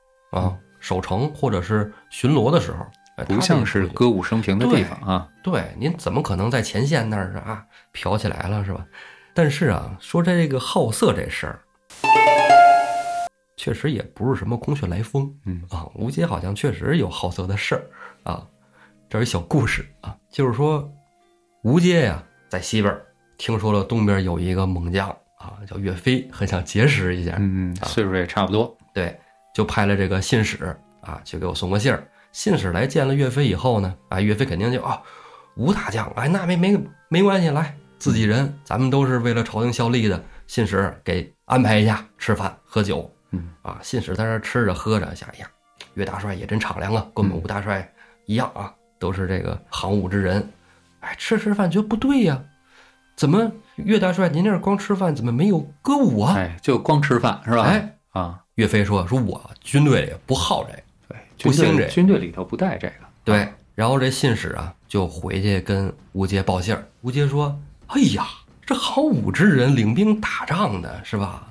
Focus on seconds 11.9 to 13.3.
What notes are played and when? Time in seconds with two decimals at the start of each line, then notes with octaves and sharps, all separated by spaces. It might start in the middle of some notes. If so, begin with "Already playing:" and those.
12.04 A5
12.15 A4
12.27 D5
12.38 G#5
12.49 F5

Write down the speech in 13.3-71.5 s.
确实也不是什么空穴来风。嗯啊，吴杰好像确实有好色的事儿啊。这儿有一小故事啊，就是说吴杰呀在西边儿听说了东边有一个猛将啊，叫岳飞，很想结识一下。嗯，岁数也差不多。对，就派了这个信使啊，去给我送个信儿。信使来见了岳飞以后呢，啊，岳飞肯定就啊，吴大将，哎，那没没没关系，来自己人，咱们都是为了朝廷效力的。信使给安排一下吃饭喝酒，嗯啊，信使在这吃着喝着，想，哎呀，岳大帅也真敞亮啊，跟我们吴大帅一样啊，都是这个行武之人。哎，吃吃饭觉得不对呀、怎么岳大帅您这儿光吃饭，怎么没有歌舞啊？哎，就光吃饭是吧？哎，啊，岳飞说：“说我军队里不好这个。不兴这军队里头不带这个。对，然后这信使啊就回去跟吴杰报信儿。吴杰说：“哎呀，这好武之人领兵打仗的是吧？